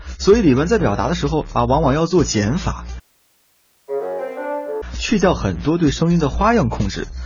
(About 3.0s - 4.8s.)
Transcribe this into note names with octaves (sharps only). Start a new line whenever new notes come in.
C#3
F#2
C4
D4
F2